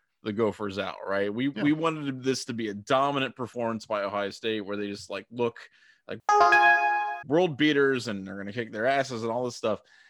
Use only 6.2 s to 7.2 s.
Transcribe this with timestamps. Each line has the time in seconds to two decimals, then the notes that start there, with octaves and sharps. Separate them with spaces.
6.29 G#4
6.40 F4
6.52 G#5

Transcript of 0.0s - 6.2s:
the Gophers out, right? We yeah. we wanted this to be a dominant performance by Ohio State where they just like look like